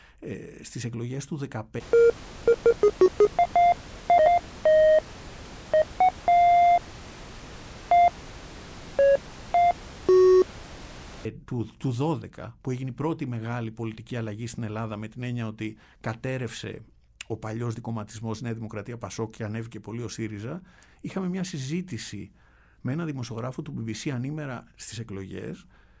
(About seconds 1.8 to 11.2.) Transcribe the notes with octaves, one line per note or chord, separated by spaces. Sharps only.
A#4
A#4
A#4
G#4
F#4
G#4
F5
F5
F5
D#5
F5
D#5
D#5
F#5
F5
F5
C#5
F5
F#4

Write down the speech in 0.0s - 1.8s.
ε, στις εκλογές του, 15,